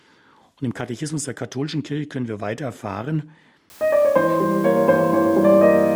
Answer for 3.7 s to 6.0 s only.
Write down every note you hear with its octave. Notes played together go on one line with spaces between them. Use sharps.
D#5
D5
C#5
E3 C5
G3
A#3 C#5
E3 C5
E3 C#5
G3
D5
A#3 D#5